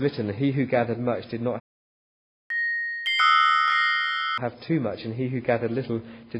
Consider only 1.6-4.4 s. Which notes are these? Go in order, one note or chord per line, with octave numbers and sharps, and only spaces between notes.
A#6
C7 G7
D#6 E6 F#6 C#7
F6 A#6 C7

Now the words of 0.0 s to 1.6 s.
written, he who gathered much did not